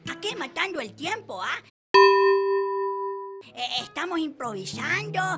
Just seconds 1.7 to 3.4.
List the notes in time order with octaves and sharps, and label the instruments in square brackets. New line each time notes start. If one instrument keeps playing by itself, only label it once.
[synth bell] G4 B5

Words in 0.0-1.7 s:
Aquí matando el tiempo, ¿ah?